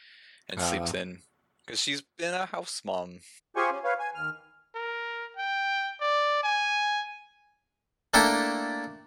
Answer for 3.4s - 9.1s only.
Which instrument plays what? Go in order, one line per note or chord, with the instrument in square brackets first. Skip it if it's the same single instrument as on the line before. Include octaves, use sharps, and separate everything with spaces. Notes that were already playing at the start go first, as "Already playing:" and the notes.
[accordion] F4 G4 G#4 C5 G#5 C#6
C#4
B4 C#5 F5
G#5
D#2 F6
[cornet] A#4
G5
D5
G#5
[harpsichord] A3 A#3 D4 E4 A4 G5